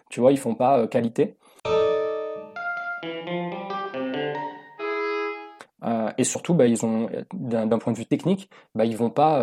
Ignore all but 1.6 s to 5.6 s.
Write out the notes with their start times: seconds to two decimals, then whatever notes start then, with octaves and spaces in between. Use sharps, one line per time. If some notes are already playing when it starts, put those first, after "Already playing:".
1.65 D#4 A4 D5
2.56 F5
2.77 F5
3.03 E3
3.27 F3
3.52 G3
3.70 G4
3.94 C3
4.14 D3
4.35 A#5
4.79 E4 G#4